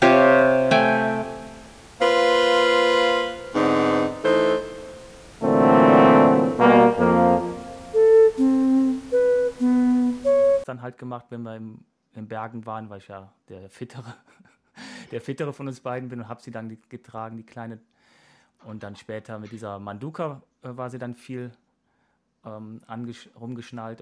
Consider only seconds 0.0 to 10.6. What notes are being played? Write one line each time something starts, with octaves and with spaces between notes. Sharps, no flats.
C3 F4 G4 C#5
A3 G5 G#5
A#3 F4 B4 C5 F5
G#2 D3 B3 C4 D#4
E3 A3 D#4 A4 C5
A#2 D3 E3 F#3 A3 C4
B2 G3 A#3
F2 F3 A#3
A4
C4
B4
B3
C#5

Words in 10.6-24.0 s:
dann halt gemacht, wenn wir im, in Bergen waren, weil ich ja der Fittere, der Fittere von uns beiden bin und habe sie dann getragen, die kleine und dann später mit dieser Manduka äh, war sie dann viel ähm, rumgeschnallt